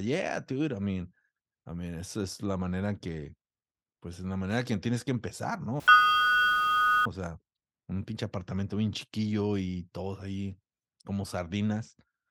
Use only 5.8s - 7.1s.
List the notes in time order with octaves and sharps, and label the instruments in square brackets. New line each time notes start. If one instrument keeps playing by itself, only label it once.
[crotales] D#6 F#6